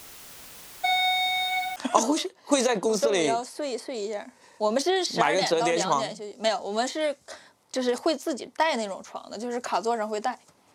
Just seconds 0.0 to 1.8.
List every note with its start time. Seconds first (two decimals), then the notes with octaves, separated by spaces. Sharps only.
0.84 F#5